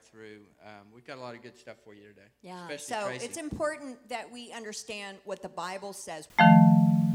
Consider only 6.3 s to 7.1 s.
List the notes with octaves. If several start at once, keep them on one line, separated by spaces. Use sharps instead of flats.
D#3 F3 A3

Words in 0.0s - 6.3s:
through. Um, we've got a lot of good stuff for you today. Yeah. So Tracy. it's important that we understand what the Bible says.